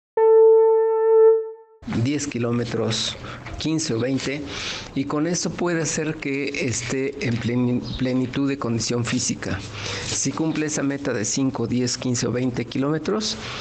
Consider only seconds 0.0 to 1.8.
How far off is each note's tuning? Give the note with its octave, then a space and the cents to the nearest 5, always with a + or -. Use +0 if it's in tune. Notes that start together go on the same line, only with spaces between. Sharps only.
A4 +20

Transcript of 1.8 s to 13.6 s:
10 kilómetros, 15 o 20 y con eso puede hacer que esté en plenitud de condición física. Si cumple esa meta de 5, 10, 15 o 20 kilómetros,